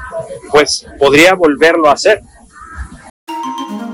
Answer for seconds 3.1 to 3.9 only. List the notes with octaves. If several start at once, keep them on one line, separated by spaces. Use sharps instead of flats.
E4 A#5
C4 C6
C#4 C6
G#3
A#3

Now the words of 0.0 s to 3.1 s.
pues podría volverlo a hacer.